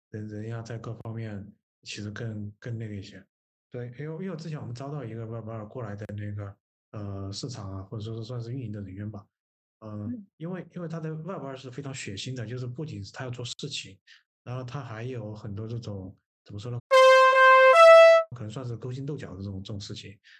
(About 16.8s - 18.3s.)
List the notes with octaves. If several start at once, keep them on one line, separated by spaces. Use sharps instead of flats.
C5
C5
E5